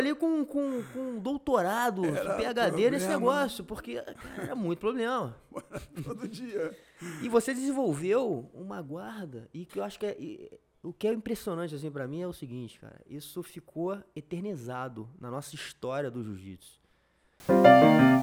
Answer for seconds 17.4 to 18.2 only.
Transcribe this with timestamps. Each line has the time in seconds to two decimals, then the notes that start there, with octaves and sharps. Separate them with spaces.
17.49 G3 C4 F4
17.64 C3 D5 F5
17.82 D#3 A#3
17.99 C3